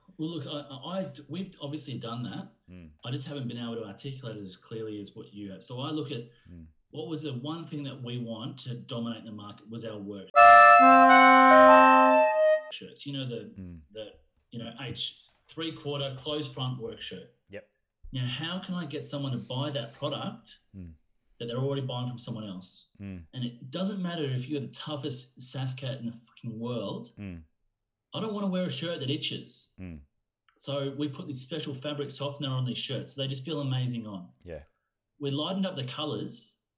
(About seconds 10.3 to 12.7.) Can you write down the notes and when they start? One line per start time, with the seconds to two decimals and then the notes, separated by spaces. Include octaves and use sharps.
10.36 D5 F5 E6
10.81 C4
11.09 F#5 F#6
11.51 D#5
11.68 A5